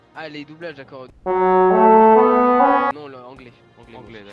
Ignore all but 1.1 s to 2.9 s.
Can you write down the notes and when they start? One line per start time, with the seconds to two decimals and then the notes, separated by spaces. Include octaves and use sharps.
1.27 F#3
1.71 A3
2.16 B3
2.60 C#4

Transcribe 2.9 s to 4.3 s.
Non, le anglais. Anglais, Anglais, moi.